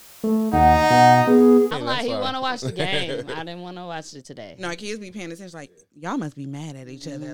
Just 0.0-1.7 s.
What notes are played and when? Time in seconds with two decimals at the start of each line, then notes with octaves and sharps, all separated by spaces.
0.24 A3
0.53 D#2 D#4 F#5
0.90 B2 F#5
1.27 B3 G#4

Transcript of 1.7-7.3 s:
I'm like, he want to watch the game. I didn't want to watch it today. no, kids be paying attention. Like, y'all must be mad at each other.